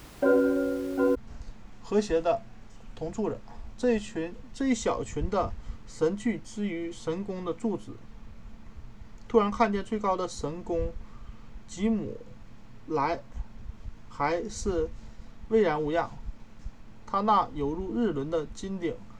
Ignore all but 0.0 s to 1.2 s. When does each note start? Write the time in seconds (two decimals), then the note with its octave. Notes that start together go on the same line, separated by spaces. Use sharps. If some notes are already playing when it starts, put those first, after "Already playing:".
0.22 C#4 F#4 B4 C#5
0.97 C#4 F#4 B4